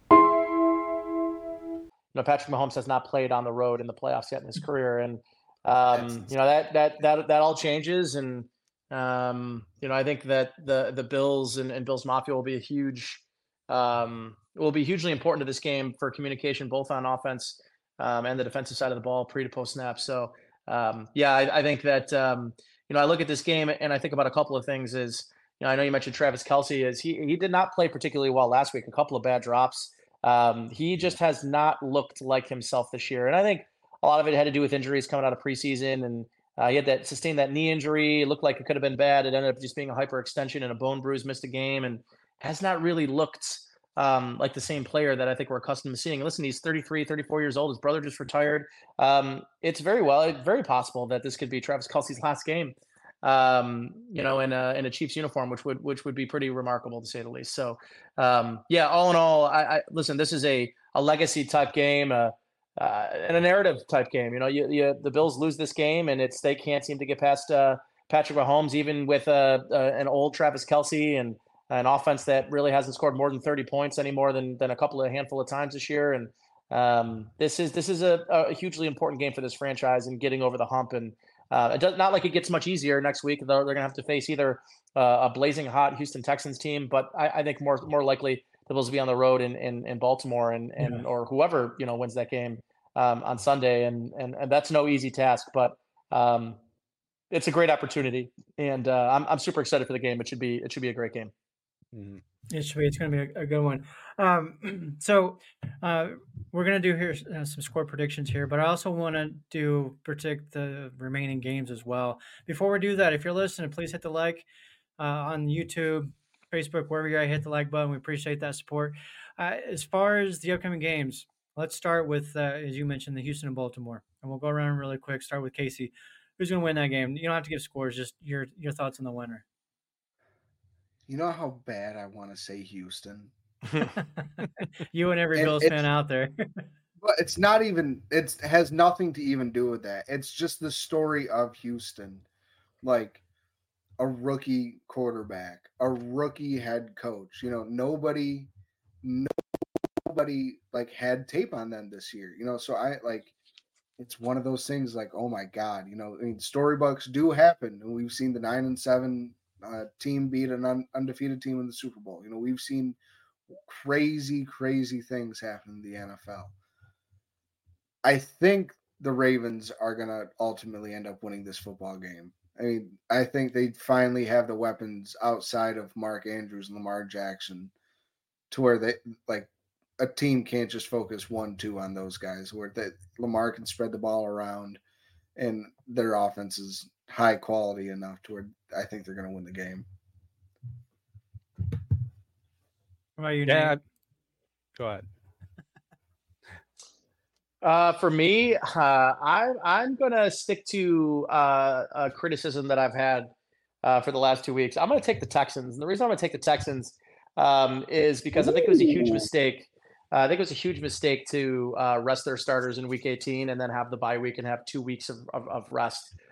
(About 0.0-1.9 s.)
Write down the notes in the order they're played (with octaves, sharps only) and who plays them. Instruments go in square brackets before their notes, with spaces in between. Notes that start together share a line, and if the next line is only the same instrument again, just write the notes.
[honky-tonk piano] E4 G#4 [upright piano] C6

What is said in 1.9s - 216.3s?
you know Patrick Mahomes has not played on the road in the playoffs yet in his career, and um, you know that that that that all changes, and um, you know I think that the the Bills and, and Bills Mafia will be a huge um, will be hugely important to this game for communication, both on offense um, and the defensive side of the ball, pre to post snap. So um, yeah, I, I think that um, you know I look at this game and I think about a couple of things. Is you know I know you mentioned Travis Kelce is he he did not play particularly well last week. A couple of bad drops. Um, he just has not looked like himself this year, and I think a lot of it had to do with injuries coming out of preseason and. Uh, he had that sustained that knee injury. It looked like it could have been bad. It ended up just being a hyperextension and a bone bruise. Missed a game and has not really looked um, like the same player that I think we're accustomed to seeing. Listen, he's 33, 34 years old. His brother just retired. Um, it's very well, very possible that this could be Travis Kelce's last game. Um, you know, in a in a Chiefs uniform, which would which would be pretty remarkable to say the least. So, um, yeah, all in all, I, I listen. This is a a legacy type game. Uh, uh, and a narrative type game. You know, you, you, the Bills lose this game, and it's they can't seem to get past uh, Patrick Mahomes, even with uh, uh, an old Travis Kelce and an offense that really hasn't scored more than thirty points any more than than a couple of handful of times this year. And um, this is this is a, a hugely important game for this franchise and getting over the hump. And uh, it does not like it gets much easier next week. They're, they're going to have to face either uh, a blazing hot Houston Texans team, but I, I think more more likely the Bills will be on the road in in, in Baltimore and and Yeah. or whoever you know wins that game um, on Sunday, and, and and that's no easy task, but um, it's a great opportunity, and uh, I'm I'm super excited for the game. It should be it should be a great game. Mhm. It should be. It's going to be a, a good one. Um, so uh, we're going to do here uh, some score predictions here, but I also want to do predict the remaining games as well. Before we do that, if you're listening, please hit the like uh, on YouTube, Facebook, wherever you are. Hit the like button. We appreciate that support. Uh, as far as the upcoming games, let's start with uh, as you mentioned the Houston and Baltimore, and we'll go around really quick. Start with Casey. Who's going to win that game? You don't have to give scores. Just your your thoughts on the winner. You know how bad i want to say houston you and every And Bills fan out there. But it's not even it has nothing to even do with that. It's just the story of Houston. Like a rookie quarterback, a rookie head coach. You know, nobody nobody like had tape on them this year. You know, so I like it's one of those things like, oh my God, you know, I mean storybooks do happen. And we've seen the nine and seven uh, team beat an un- undefeated team in the Super Bowl. You know, we've seen crazy, crazy things happen in the NFL. I think the Ravens are going to ultimately end up winning this football game. I mean, I think they finally have the weapons outside of Mark Andrews and Lamar Jackson to where they like a team can't just focus one two on those guys. Where that Lamar can spread the ball around, and their offense is high quality enough to where I think they're going to win the game. What about you, Yeah. Nate? Go ahead. Uh, for me, uh, I, I'm going to stick to uh, a criticism that I've had uh, for the last two weeks. I'm going to take the Texans. And the reason I'm going to take the Texans um, is because I think it was a huge mistake. Uh, I think it was a huge mistake to uh, rest their starters in week 18 and then have the bye week and have two weeks of, of, of rest.